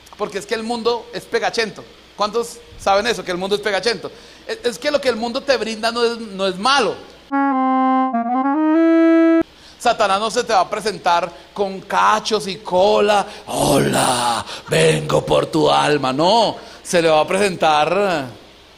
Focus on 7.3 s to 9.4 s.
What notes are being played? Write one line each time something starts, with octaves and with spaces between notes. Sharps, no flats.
C#4
C4
A#3
A#3
B3
C4
C#4
D#4
E4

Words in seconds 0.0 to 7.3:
Porque es que el mundo es pegachento. ¿Cuántos saben eso? Que el mundo es pegachento. Es que lo que el mundo te brinda no es, no es malo.